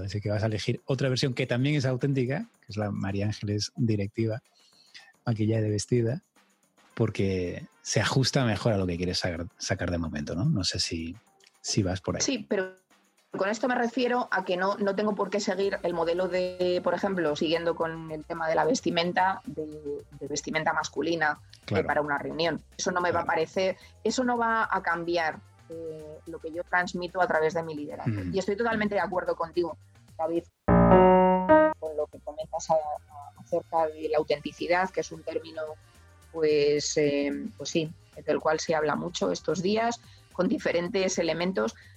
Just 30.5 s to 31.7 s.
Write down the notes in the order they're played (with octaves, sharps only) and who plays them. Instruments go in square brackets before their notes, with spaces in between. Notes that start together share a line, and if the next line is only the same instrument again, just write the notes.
[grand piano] A#1
F#3
D#4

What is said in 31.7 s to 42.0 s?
con lo que comentas acerca de la autenticidad, que es un término, pues, eh, pues sí, del cual se habla mucho estos días, con diferentes elementos